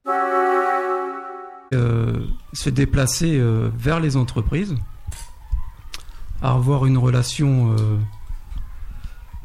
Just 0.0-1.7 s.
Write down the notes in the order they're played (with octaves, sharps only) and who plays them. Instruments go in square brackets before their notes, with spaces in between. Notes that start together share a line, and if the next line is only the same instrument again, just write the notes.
[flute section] C#4 F#4 G4 E6